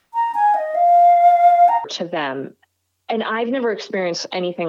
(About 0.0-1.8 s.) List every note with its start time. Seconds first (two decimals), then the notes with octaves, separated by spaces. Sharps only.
0.14 A#5
0.35 G#5
0.54 D#5
0.75 F5
1.69 A#5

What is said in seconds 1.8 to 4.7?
to them and I've never experienced anything